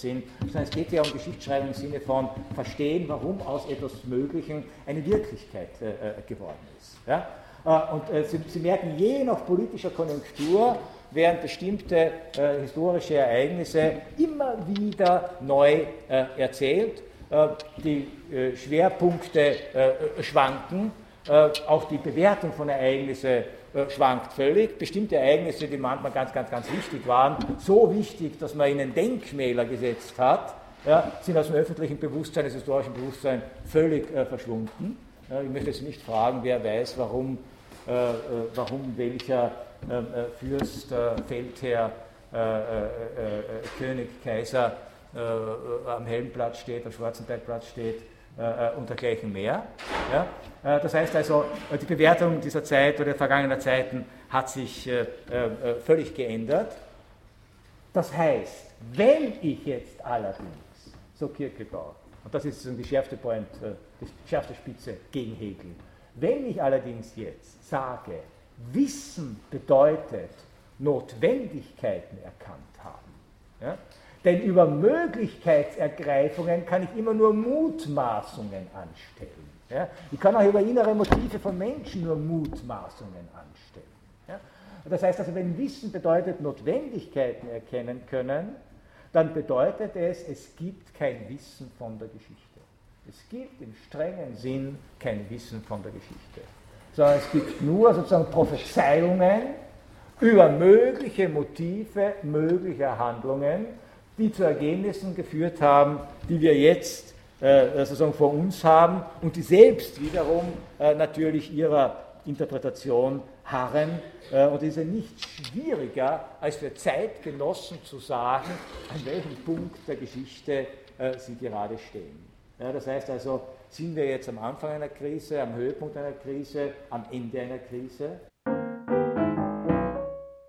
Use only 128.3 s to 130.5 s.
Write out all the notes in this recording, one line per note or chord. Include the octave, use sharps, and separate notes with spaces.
A#3 C4
A#3 B3 G4
G#2 E4
G#1
B1 E3
C#5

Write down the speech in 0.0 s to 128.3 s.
sind, sondern es geht ja um Geschichtsschreibung im Sinne von verstehen, warum aus etwas Möglichen eine Wirklichkeit äh, äh, geworden ist. Ja? Und Sie, Sie, merken, je nach politischer Konjunktur werden bestimmte äh, historische Ereignisse immer wieder neu äh, erzählt. Äh, die Schwerpunkte schwanken äh, auch die Bewertung von Ereignissen äh, schwankt völlig. Bestimmte Ereignisse, die manchmal ganz, ganz, ganz wichtig waren, so wichtig, dass man ihnen Denkmäler gesetzt hat, sind aus dem öffentlichen Bewusstsein, des historischen Bewusstsein völlig äh, verschwunden. Ich möchte jetzt nicht fragen, wer weiß, warum, äh, äh warum welcher ähm, Fürst, Feldherr, König, Kaiser am Helmplatz steht, am Schwarzenbergplatz steht äh, und dergleichen mehr. Ja? Äh, das heißt also, die Bewertung dieser Zeit oder der vergangenen Zeiten hat sich äh, äh, völlig geändert. Das heißt, wenn ich jetzt allerdings, so Kierkegaard, und das ist die schärfste Point, äh, die schärfste Spitze gegen Hegel, wenn ich allerdings jetzt sage, Wissen bedeutet Notwendigkeiten erkannt haben, ja, denn über Möglichkeitsergreifungen kann ich immer nur Mutmaßungen anstellen. Ja? Ich kann auch über innere Motive von Menschen nur Mutmaßungen anstellen. Ja? Das heißt also, wenn Wissen bedeutet Notwendigkeiten erkennen können, dann bedeutet es, es gibt kein Wissen von der Geschichte. Es gibt im strengen Sinn kein Wissen von der Geschichte, sondern es gibt nur sozusagen Prophezeiungen über mögliche Motive möglicher Handlungen, die zu Ergebnissen geführt haben, die wir jetzt äh, sozusagen vor uns haben und die selbst wiederum äh, natürlich ihrer Interpretation harren. Äh, und es ist ja nicht schwieriger, als für Zeitgenossen zu sagen, an welchem Punkt der Geschichte äh, sie gerade stehen. Ja, das heißt also, sind wir jetzt am Anfang einer Krise, am Höhepunkt einer Krise, am Ende einer Krise?